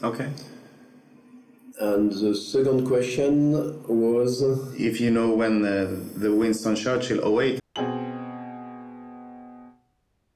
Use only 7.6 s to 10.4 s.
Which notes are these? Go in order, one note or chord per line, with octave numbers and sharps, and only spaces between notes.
B2 C4 G#4 F#7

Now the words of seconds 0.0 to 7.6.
Okay. And the second question was If you know when uh, the Winston Churchill 08